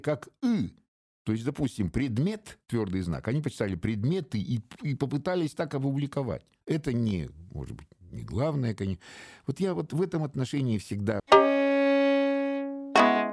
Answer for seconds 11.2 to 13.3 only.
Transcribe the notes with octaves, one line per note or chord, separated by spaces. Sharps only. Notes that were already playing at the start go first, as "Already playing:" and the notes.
C#4 G4 D#5 A#5
G#3 B3 E4 F#4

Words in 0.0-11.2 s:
как «ы». То есть, допустим, предмет, твердый знак, они почитали предметы и, и попытались так опубликовать. Это не, может быть, не главное, конечно. Вот я вот в этом отношении всегда,